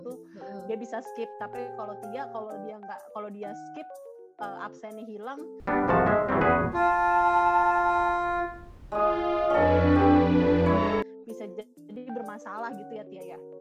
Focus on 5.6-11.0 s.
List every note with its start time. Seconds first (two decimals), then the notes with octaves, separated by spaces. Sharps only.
5.67 G3 B3 D4
5.88 C2 G#2 F3 F#4 A5
6.06 G#3 E5
6.29 E3 F#3 G3 C4
6.41 E2 C#4 F#4 G#4 B4
6.74 F4 A5
8.92 G#3 F4 D#6
9.50 F2 C#4 D4 A4 B4
9.95 G4
10.66 G#3 E4 A4 C#5 A#5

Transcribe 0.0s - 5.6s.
itu dia bisa skip. Tapi kalau Tia kalau dia nggak kalau dia skip uh, absennya hilang